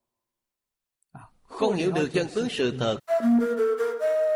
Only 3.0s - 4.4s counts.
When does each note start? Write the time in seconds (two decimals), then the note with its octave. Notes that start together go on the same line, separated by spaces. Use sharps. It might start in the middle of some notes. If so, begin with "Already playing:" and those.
3.09 E5
3.22 A#3
3.40 A#4
3.58 A4
3.78 A#4
4.00 D#5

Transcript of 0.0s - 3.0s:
Không hiểu được chân tướng sự thật.